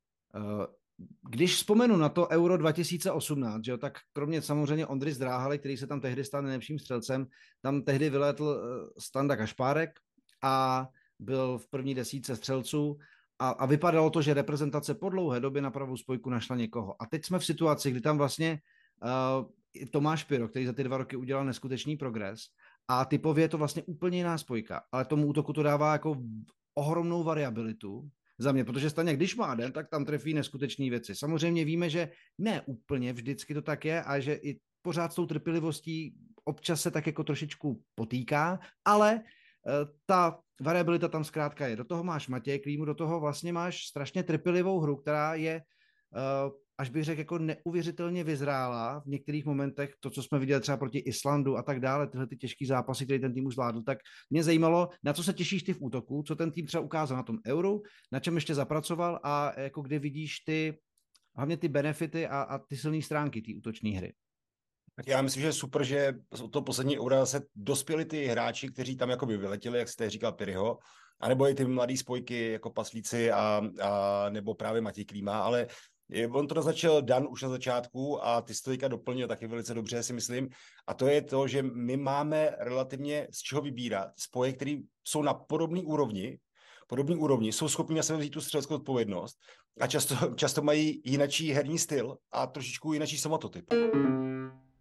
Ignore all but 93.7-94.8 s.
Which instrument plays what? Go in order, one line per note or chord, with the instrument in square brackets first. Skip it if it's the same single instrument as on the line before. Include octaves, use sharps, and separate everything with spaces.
[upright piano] A#3
A3
C#3
C3